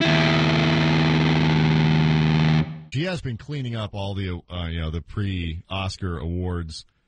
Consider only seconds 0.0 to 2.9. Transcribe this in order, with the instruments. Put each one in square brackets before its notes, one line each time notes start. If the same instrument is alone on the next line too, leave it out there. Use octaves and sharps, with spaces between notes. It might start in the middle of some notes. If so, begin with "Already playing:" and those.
[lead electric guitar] D#2 E4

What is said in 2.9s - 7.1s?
He has been cleaning up all the, uh, you know, the pre-Oscar awards,